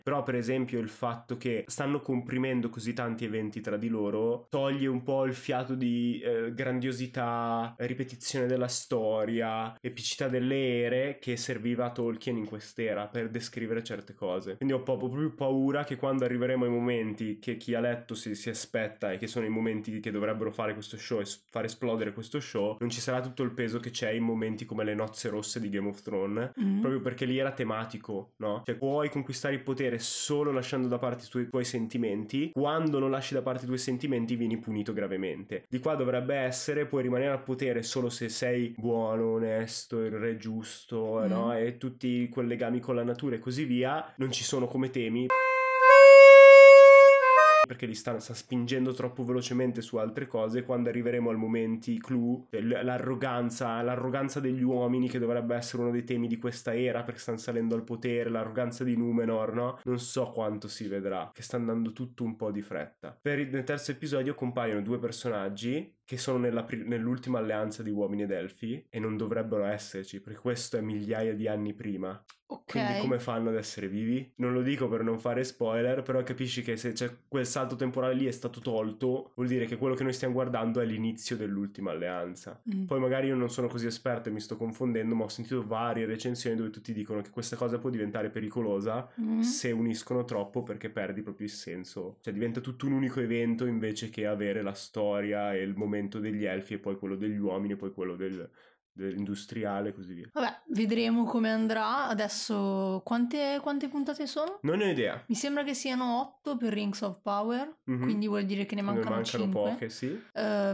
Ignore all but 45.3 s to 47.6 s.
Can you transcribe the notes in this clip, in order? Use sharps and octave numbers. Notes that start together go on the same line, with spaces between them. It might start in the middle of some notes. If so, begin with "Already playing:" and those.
Already playing: C5
C5
C#5
C5
D#5